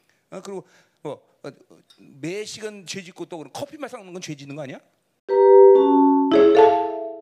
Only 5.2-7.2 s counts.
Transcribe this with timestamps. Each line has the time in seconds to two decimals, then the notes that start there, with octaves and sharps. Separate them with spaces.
5.29 G4 B4 A#5
5.75 C#4 F#4 A5
6.32 E4 G#4 C#5 E5
6.55 A4 F5 A5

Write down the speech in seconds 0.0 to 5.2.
어, 그리고 뭐 어, 매식은 죄짓고 또 커피만 사 먹는 건 죄짓는 거 아니야?